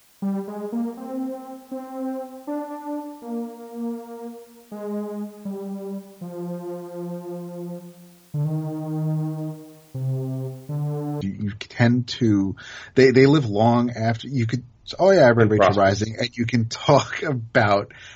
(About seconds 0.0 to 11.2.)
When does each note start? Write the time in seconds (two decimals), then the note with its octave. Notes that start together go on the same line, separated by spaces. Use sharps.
0.22 G3
0.48 G#3
0.72 A#3
0.97 C4
1.72 C4
2.47 D4
3.22 A#3
4.71 G#3
5.45 G3
6.21 F3
8.34 D3
8.45 D#3
9.94 C3
10.69 D3